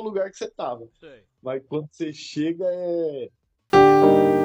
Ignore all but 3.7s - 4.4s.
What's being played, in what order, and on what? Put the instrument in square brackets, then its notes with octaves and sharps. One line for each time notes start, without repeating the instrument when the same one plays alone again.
[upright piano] D3 [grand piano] G4
[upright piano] G3 A#3 D#4